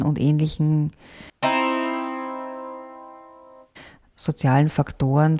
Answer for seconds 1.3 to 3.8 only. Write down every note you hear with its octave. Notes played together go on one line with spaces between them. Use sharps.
C4 D#4 E4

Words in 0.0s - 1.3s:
und ähnlichen